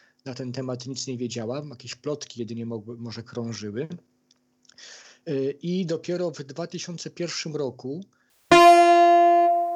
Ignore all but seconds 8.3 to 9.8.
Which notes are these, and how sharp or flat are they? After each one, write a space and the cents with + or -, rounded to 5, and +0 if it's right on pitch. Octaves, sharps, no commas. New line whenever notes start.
F4 -20